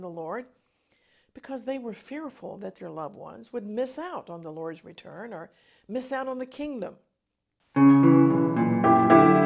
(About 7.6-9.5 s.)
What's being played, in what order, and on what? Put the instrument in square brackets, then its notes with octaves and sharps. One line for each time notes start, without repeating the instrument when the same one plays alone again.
[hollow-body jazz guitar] C#3
E3
B1
A#2
[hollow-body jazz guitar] F#2 [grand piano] E4 G4
[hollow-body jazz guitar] D3 [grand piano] E4 G4